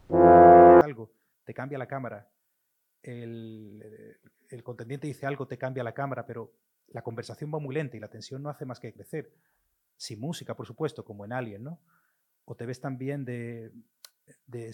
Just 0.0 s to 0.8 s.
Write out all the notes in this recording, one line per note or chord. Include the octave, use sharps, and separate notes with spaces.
F2 E3 F3